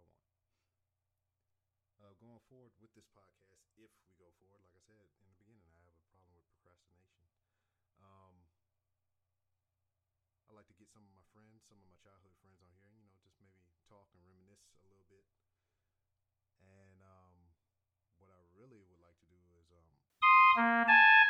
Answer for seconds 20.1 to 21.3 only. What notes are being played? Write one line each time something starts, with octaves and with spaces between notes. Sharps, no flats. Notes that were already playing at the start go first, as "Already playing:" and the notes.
C6 D#6
A#3
G#5 A5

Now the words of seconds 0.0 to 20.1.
want. Uh, going forward with this podcast, if we go forward, like I said in the beginning, I have a problem with procrastination. Um, I like to get some of my friends, some of my childhood friends on here, and you know, just maybe talk and reminisce a little bit. And um, what I really would like to do is, um,